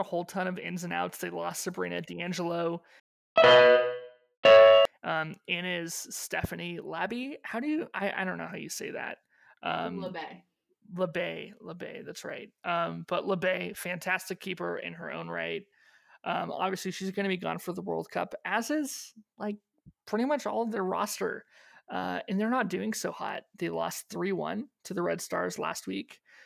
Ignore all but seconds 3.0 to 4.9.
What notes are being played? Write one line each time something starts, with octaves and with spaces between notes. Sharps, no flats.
E5
B4 D#5
C#5 E5